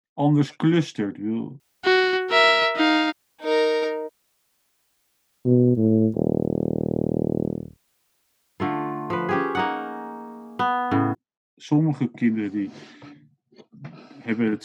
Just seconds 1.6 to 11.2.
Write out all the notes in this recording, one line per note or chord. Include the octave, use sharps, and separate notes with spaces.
F#4
A#4 E5
D#4 F5
D#4 A#4
B2
A2
D#1
D3 A3 F4
F3 B4
C#4 G4 G#4
A#3 D#4 F#5
B3
A2 C#3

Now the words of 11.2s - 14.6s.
Sommige kinderen die hebben het